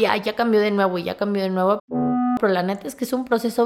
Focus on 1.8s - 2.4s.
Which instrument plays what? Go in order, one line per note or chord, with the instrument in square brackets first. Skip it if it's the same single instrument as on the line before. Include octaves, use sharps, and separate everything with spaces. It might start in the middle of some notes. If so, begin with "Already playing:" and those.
[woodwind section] E2 D3 B3